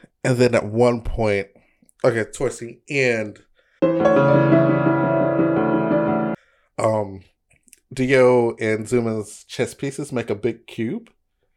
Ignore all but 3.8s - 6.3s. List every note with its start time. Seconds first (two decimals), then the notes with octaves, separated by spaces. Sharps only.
3.82 E3 C5
4.00 D2 C#5
4.16 C#3
4.28 D5
4.34 E3
4.52 E3 E5
4.69 E3
4.86 E3
5.04 E3
5.21 E3
5.39 E3
5.56 D2
5.73 E3
5.91 E3 D5
6.08 D2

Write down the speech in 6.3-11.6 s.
um, Dio and Xiumin's chess pieces make a big cube,